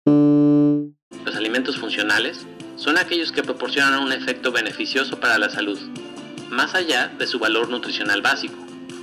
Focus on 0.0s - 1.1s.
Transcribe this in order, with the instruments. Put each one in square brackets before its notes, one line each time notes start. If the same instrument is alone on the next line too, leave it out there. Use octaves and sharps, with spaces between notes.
[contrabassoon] D3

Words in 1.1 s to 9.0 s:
Los alimentos funcionales son aquellos que proporcionan un efecto beneficioso para la salud, más allá de su valor nutricional básico.